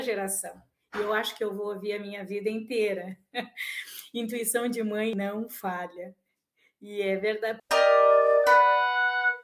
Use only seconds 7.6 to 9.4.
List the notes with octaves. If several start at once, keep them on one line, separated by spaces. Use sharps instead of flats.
G4 A#4 D5 D#5
B4 F#5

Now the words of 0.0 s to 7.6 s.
geração. E eu acho que eu vou ouvir a minha vida inteira. Intuição de mãe não falha. E é verdade.